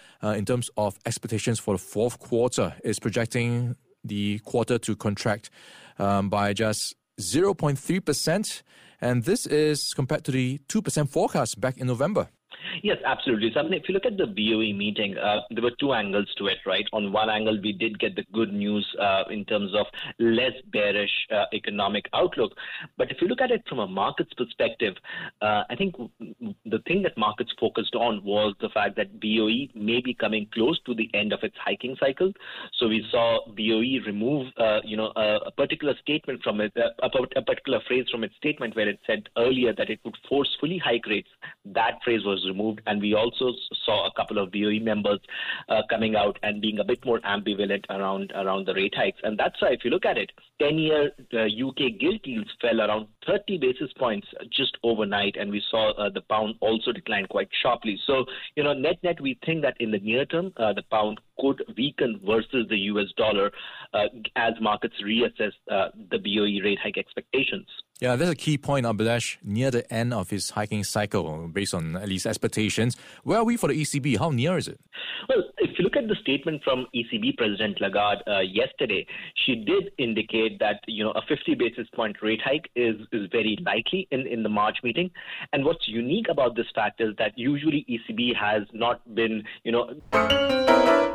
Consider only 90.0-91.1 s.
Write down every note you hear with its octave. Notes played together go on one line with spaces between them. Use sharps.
F#2 A3 C5 D#6 F6 C#7
C#4 F7 F#7
C4
B3 C4 D#4 E4 A#4 C#5
D4 E4 A#4 B4 C#5 E5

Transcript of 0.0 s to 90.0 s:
uh, in terms of expectations for the fourth quarter. It's projecting the quarter to contract um, by just 0.3%. And this is compared to the 2% forecast back in November. Yes, absolutely. So, I mean, if you look at the BOE meeting, uh, there were two angles to it, right? On one angle, we did get the good news uh, in terms of less bearish uh, economic outlook. But if you look at it from a market's perspective, uh, I think the thing that markets focused on was the fact that BOE may be coming close to the end of its hiking cycle. So we saw BOE remove, uh, you know, a, a, particular statement from it, uh, a, a particular phrase from its statement where it said earlier that it would forcefully hike rates. That phrase was removed. And we also saw a couple of BOE members uh, coming out and being a bit more ambivalent around around the rate hikes. And that's why, if you look at it, 10-year uh, UK gilt yields fell around 30 basis points just overnight, and we saw uh, the pound also decline quite sharply. So, you know, net net, we think that in the near term, uh, the pound could weaken versus the US dollar uh, as markets reassess uh, the BOE rate hike expectations. Yeah, that's a key point, Abhilash, near the end of his hiking cycle, based on at least expectations. Where are we for the ECB? How near is it? Well, if you look at the statement from ECB President Lagarde uh, yesterday, she did indicate that you know a 50 basis point rate hike is is very likely in, in the March meeting. And what's unique about this fact is that usually ECB has not been you know